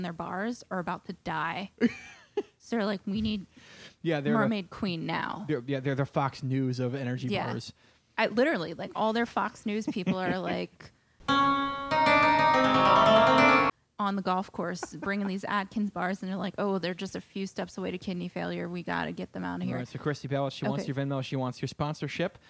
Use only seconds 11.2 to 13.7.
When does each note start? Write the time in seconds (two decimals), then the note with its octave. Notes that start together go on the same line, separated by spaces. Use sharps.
11.28 C#4
11.91 D#4
12.06 D4
12.23 D#4
12.39 D#4
12.54 C4
12.64 G#3
12.74 F#3
12.85 G3
12.96 A3
13.06 A3
13.16 A#3
13.27 C4
13.38 D4
13.48 C#4